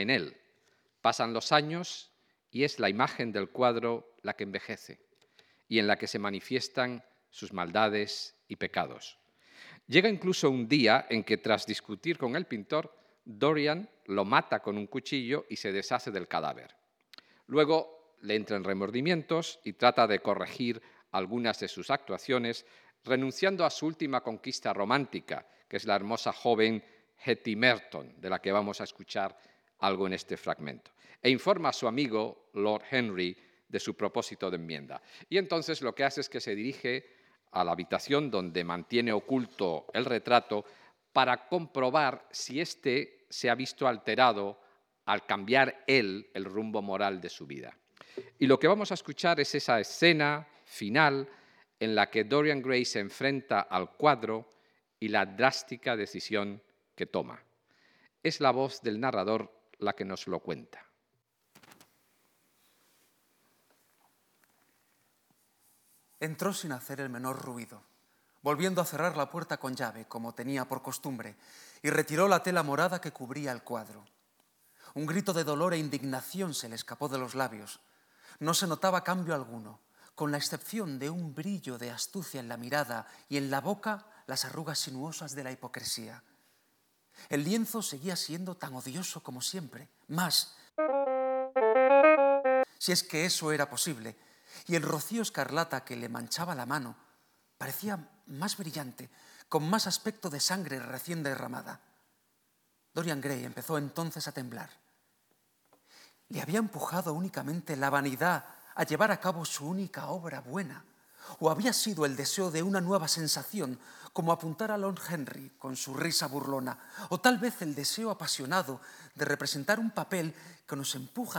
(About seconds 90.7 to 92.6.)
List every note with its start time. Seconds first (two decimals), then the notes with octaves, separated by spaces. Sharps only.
90.79 D#4
90.88 C4
90.92 C#4
91.06 C4
91.56 C4
91.61 A3
91.75 C4
91.89 C#4
92.03 D#4
92.17 C#4
92.45 C4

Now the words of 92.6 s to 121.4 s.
si es que eso era posible, y el rocío escarlata que le manchaba la mano parecía más brillante, con más aspecto de sangre recién derramada. Dorian Gray empezó entonces a temblar. Le había empujado únicamente la vanidad a llevar a cabo su única obra buena, o había sido el deseo de una nueva sensación, como apuntar a Lord Henry con su risa burlona, o tal vez el deseo apasionado de representar un papel que nos empuja